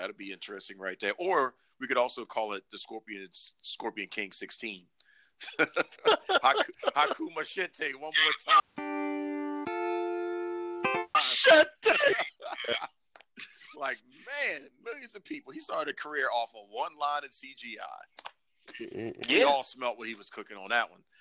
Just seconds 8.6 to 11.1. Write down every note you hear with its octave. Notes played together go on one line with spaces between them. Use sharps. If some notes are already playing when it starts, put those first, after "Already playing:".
D4 G4
F4 A4
G4 C5
F4 A4